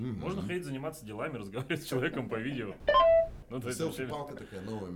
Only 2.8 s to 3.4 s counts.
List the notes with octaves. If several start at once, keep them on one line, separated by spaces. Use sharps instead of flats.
D5
C6
E5